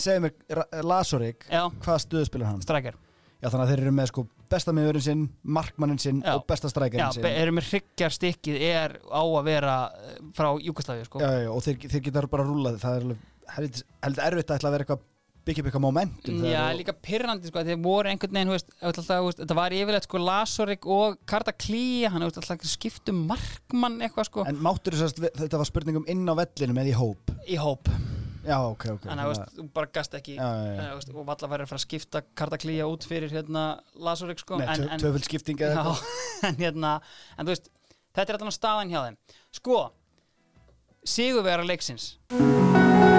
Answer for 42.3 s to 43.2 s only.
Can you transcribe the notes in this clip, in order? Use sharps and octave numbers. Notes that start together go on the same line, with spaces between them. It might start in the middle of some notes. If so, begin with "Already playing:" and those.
Already playing: B3
C#3
F#3
B2 F#4
F#3 G#4
F#4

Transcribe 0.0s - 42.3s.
segi, segðu mér, Já. hvað stöðu spilar hann? strækjar Já, þannig að þeir eru með sko besta miðurinn sinn, markmannin sinn Já. og besta Já, strækjarinn sinn be- erum við hryggjar stikkið er á að vera eh, frá Júkoslavi sko. já, já, já, og þeir, þeir geta bara rúlað það er heldur erfitt að ætla að vera eitthvað byggja upp eitthvað momentum Já, þegar- líka pyrrandi sko, þeir voru einhvern veginn, veist, alltaf, veist, þetta var yfirleitt sko Lasorik og Karta Klía, hann hefur alltaf skiptum markmann eitthvað sko, En máttur þess að þetta var spurningum inn á vellinum eða í hóp? Í hóp, Já, ok, ok þannig að þú bara gast ekki, Já, já, já. veist, og valla væri að fara að skipta Karta Klía út fyrir hérna Lasorik sko, Nei, tvö- tvöföld skipting eða já, en hérna, en þú veist, þetta er alltaf staðan hjá þeim, sko, sigurvera leiksins,